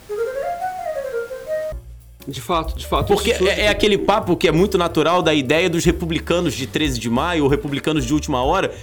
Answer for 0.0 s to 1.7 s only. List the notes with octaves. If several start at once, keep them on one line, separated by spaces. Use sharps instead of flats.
G#4
A#4
C5
C#5
F5
F#5
F5
D#5
C#5
C5
A#4
C5
D#5